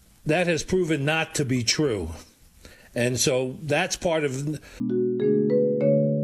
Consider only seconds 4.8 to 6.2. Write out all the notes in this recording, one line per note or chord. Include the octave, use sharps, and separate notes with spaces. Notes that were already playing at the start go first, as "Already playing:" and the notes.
Already playing: B2 G#3 B3 D4
F#4
D3 A3 D4 G#4
B4
D3 A3 D4 C#5